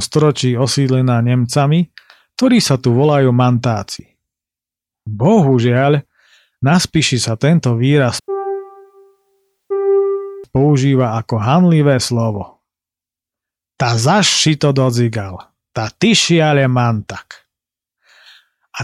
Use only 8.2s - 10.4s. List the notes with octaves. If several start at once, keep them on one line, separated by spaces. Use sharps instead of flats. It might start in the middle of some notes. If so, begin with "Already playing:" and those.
G4
G4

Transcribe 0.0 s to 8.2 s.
storočí osídlená Nemcami ktorí sa tu volajú mantáci. Bohužiaľ, na spíši sa tento výraz